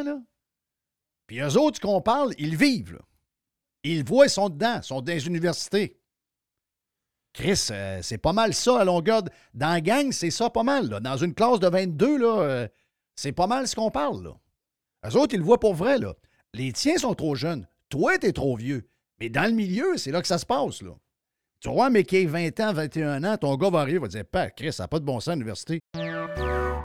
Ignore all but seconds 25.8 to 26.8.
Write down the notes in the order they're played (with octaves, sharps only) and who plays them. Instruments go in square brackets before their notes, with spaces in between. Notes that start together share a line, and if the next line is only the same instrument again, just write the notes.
[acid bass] E3 [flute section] D5
[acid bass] D2 [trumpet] B3 [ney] F#4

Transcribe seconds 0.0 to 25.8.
Là. Puis eux autres qu'on parle, ils vivent. Ils voient, ils sont dedans, ils sont dans les universités. Chris, euh, c'est pas mal ça à longueur. Dans la gang, c'est ça pas mal. Dans une classe de 22, là, euh, c'est pas mal ce qu'on parle. Là. Eux autres, ils le voient pour vrai. Les tiens sont trop jeunes. Toi, t'es trop vieux. Mais dans le milieu, c'est là que ça se passe. Tu vois, mais qui a 20 ans, 21 ans, ton gars va arriver, va dire Père, Chris, ça n'a pas de bon sens à l'université.